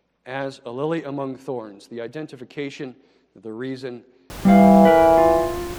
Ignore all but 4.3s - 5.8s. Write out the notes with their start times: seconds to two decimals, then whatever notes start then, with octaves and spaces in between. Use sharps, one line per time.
4.45 E3 G3 F5
4.85 A#4 B4
5.18 F4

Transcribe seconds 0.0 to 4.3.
as a lily among thorns, the identification, the reason,